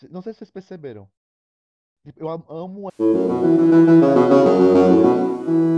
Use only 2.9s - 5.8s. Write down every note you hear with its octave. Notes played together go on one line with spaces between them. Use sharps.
A2
F#2
B2
E3
E3
E3
E3
C#3
B2
C#3
F#2
F#2
F#2
A2
B2
E3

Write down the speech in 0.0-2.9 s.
Não sei se vocês perceberam. Tipo, Eu am- amo